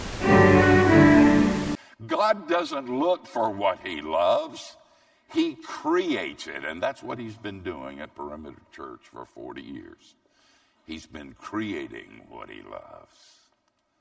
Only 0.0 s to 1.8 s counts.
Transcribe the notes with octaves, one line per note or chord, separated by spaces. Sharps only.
G2 D3 F#3 G4
F#4
D2 D3 G3 E4
D4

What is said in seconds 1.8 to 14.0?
God doesn't look for what he loves. He creates it. And that's what he's been doing at Perimeter Church for 40 years. He's been creating what he loves.